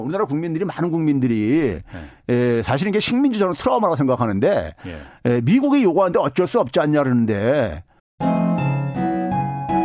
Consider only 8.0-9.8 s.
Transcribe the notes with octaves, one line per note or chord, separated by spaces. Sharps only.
F3 A3 C4 D#4 G#5
C#3 A5
F#3 B3 E4
C#3 G#5
F#3 B3 E4 G#5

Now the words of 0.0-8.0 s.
우리나라 국민들이 많은 국민들이 네. 에, 사실은 이게 식민지 저는 트라우마라고 생각하는데 예. 에, 미국이 요구하는데 어쩔 수 없지 않냐 그러는데